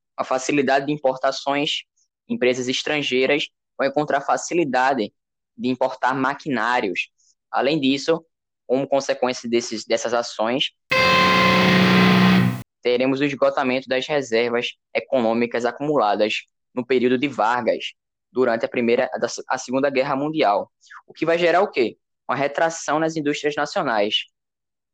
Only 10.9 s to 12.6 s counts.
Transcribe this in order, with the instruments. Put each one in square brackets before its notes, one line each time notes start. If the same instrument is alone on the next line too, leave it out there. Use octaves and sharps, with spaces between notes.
[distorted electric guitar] B1 C5